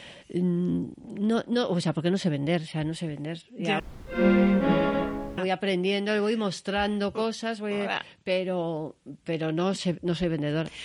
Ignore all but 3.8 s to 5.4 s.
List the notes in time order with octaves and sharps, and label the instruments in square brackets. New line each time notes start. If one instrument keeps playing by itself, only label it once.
[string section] G3 A#3 F4 C5
E3 G#3 C#4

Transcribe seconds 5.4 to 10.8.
voy aprendiendo, voy mostrando cosas, voy, pero, pero no sé, no soy vendedor.